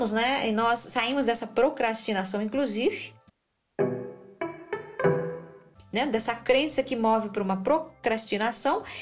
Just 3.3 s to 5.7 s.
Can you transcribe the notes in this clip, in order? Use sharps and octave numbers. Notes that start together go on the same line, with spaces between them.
C2 B2
E4
A4
C5
D2 C3 E3 B4